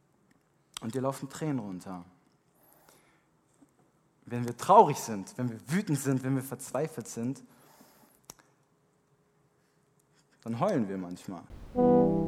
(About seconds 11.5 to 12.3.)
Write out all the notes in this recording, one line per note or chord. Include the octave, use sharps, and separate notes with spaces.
G2 E3 G3 B3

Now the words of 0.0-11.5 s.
Und ihr laufen Tränen runter. Wenn wir traurig sind, wenn wir wütend sind, wenn wir verzweifelt sind, dann heulen wir manchmal.